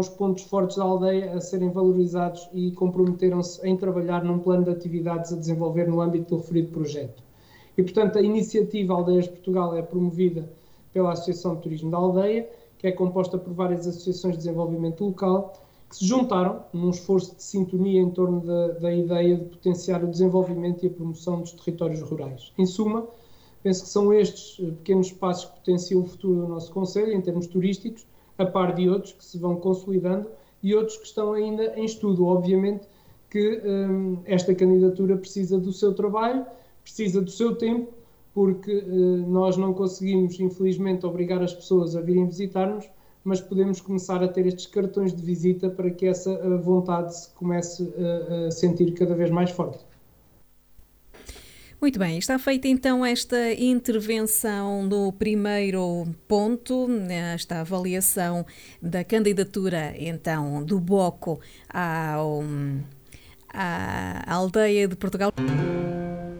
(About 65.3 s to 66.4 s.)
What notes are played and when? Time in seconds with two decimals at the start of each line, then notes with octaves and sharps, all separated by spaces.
65.37 C3
65.48 D3
65.58 F3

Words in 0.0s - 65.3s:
os pontos fortes da aldeia a serem valorizados e comprometeram-se em trabalhar num plano de atividades a desenvolver no âmbito do referido projeto. E, portanto, a iniciativa Aldeias de Portugal é promovida pela Associação de Turismo da Aldeia, que é composta por várias associações de desenvolvimento local, que se juntaram num esforço de sintonia em torno da, da ideia de potenciar o desenvolvimento e a promoção dos territórios rurais. Em suma, Penso que são estes eh, pequenos passos que potenciam o futuro do nosso Conselho em termos turísticos, a par de outros que se vão consolidando e outros que estão ainda em estudo. Obviamente que um, esta candidatura precisa do seu trabalho, precisa do seu tempo, porque uh, nós não conseguimos, infelizmente, obrigar as pessoas a virem visitar-nos, mas podemos começar a ter estes cartões de visita para que essa uh, vontade se comece a sentir cada vez mais forte. Muito bem, está feita então esta intervenção no primeiro ponto, esta avaliação da candidatura então do Boco ao à aldeia de Portugal.